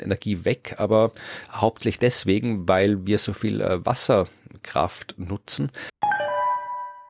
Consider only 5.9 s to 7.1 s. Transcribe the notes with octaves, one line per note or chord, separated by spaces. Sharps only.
G#5
G6
D5
B5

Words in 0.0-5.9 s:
Energie weg, aber hauptsächlich deswegen, weil wir so viel äh, Wasserkraft nutzen.